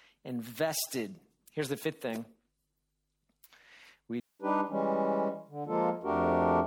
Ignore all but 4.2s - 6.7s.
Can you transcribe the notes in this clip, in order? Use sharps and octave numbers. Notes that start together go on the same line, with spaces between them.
G3 D4 D#4 G4 B4
E3 G3 G#3 C#4
D3
F3 G#3 A#3 F4 A4
F2 A3 D4 F#4 G4 A#4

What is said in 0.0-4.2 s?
invested. Here's the fifth thing we